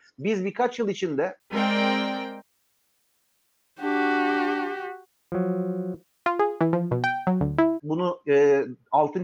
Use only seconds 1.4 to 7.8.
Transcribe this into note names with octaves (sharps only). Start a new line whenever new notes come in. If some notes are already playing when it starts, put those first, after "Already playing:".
G#3 C4 A#4 D5 G5
D4 F#4 G4
F3 F#3
F4
G#4
E3
F3
B2
G5
F#3
D2
E4